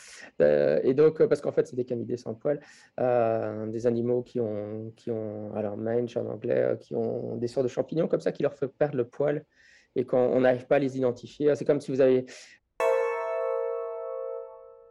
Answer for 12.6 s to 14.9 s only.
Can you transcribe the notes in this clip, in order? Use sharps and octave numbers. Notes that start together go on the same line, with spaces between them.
A#4 C5 E5 A5 C#6 E6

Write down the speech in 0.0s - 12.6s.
et donc, parce qu'en fait, c'est des canidés sans poils, euh, des animaux qui ont, qui ont, alors mange en anglais, euh, qui ont des sortes de champignons comme ça qui leur fait perdre le poil. Et quand on n'arrive pas à les identifier, c'est comme si vous avez,